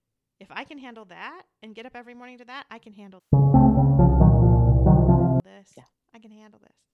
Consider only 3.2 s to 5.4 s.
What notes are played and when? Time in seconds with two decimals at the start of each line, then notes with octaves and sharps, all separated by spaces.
3.32 C#3
3.54 C#2 A3 C4
3.77 C#3
3.98 C2 F3
4.20 A#2 D#3 F#3
4.42 C2 F3
4.64 C2
4.86 C3 D#3 F#3
4.97 F3
5.08 C3 F3
5.20 F3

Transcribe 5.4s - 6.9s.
this. Yeah. I can handle this.